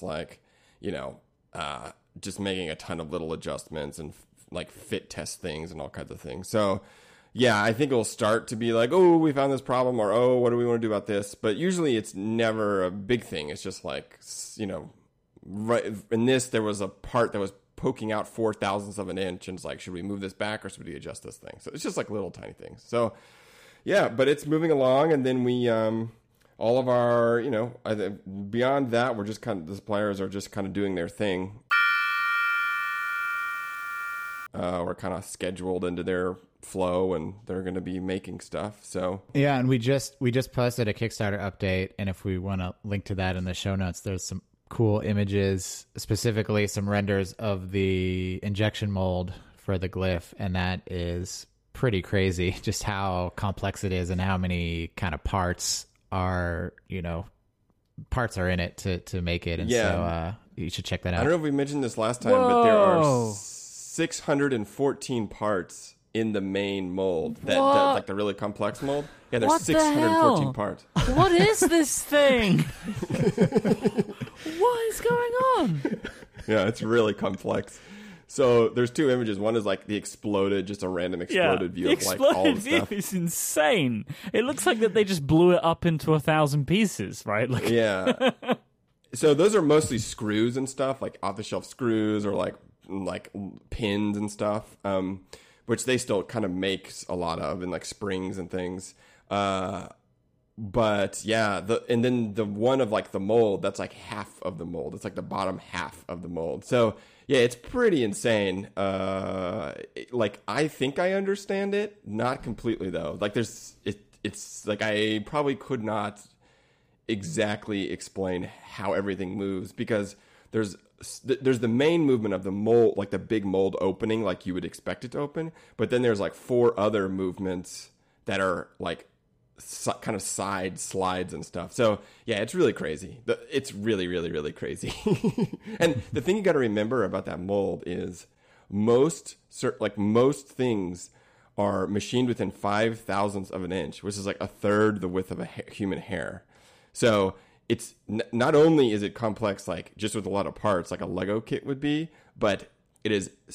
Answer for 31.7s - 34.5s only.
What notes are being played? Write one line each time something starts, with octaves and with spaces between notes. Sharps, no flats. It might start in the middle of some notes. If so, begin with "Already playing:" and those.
D6 F6 F#6 A6 A#6 D7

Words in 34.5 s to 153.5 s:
Uh, we're kind of scheduled into their flow, and they're going to be making stuff. So Yeah, and we just we just posted a Kickstarter update, and if we want to link to that in the show notes, there's some cool images, specifically some renders of the injection mold for the glyph, and that is pretty crazy. Just how complex it is, and how many kind of parts are you know parts are in it to to make it, and Yeah. so uh, you should check that out. I don't know if we mentioned this last time, but there are 614 parts in the main mold. That, that like the really complex mold. Yeah, there's What 614 hell? parts. What is this thing? what is going on? Yeah, it's really complex. So there's two images. One is like the exploded, just a random exploded view the of like all exploded the view stuff. is insane. It looks like that they just blew it up into a thousand pieces, right? Like, Yeah. so those are mostly screws and stuff, like off the shelf screws or like like pins and stuff, um, which they still kind of make a lot of and like springs and things. Uh, but yeah, the and then the one of like the mold that's like half of the mold. It's like the bottom half of the mold. So yeah, it's pretty insane. Uh, like I think I understand it, not completely though. Like there's it. It's like I probably could not exactly explain how everything moves because there's there's the main movement of the mold like the big mold opening like you would expect it to open but then there's like four other movements that are like kind of side slides and stuff. So yeah it's really crazy. It's really really really crazy. And the thing you got to remember about that mold is most like most things are machined within five thousandths of an inch which is like a third the width of a ha- human hair. So it's n- not only is it complex, like just with a lot of parts, like a Lego kit would be, but it is